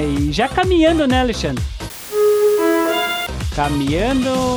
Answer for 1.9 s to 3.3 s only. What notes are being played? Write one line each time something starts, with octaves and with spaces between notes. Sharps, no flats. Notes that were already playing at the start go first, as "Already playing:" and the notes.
G#4
E4
F5